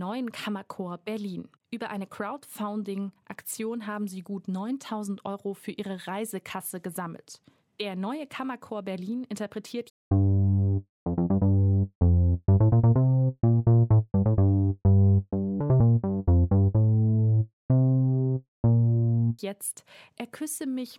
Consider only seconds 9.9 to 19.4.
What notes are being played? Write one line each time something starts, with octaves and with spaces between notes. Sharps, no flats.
G2
F2
F2
G2
G2
F2
G2
A2
A#2
A#2
C3
A#2
A#2
A2
G2
A2
G2
G2
G2
D3
C3
A#2
G2
F2
G2
A2
C3
A#2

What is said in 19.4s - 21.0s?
jetzt Er küsse mich